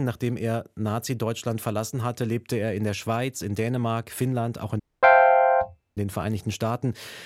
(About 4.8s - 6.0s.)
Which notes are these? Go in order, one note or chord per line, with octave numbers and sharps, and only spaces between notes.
C5 E5 F5 G5 A5 C6